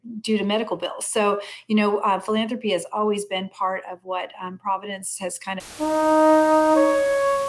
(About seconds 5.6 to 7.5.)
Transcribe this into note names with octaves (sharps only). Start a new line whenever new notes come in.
D#4
C#5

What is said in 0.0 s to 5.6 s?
due to medical bills. So, you know, uh, philanthropy has always been part of what um, Providence has kind